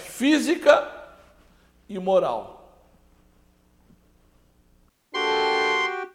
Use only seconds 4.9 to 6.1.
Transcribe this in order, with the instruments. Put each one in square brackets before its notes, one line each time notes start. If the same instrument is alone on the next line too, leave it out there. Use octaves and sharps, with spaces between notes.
[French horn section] A#3 D4 A4 [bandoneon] F#4 G4 G5 [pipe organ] C6